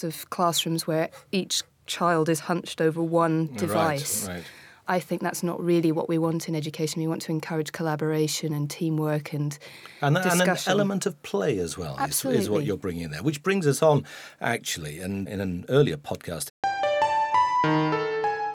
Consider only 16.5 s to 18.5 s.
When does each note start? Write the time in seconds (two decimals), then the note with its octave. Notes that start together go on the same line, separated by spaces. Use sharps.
16.64 G5
16.83 D5
17.02 A5
17.34 B5
17.64 D#3
17.92 A4
18.24 G#5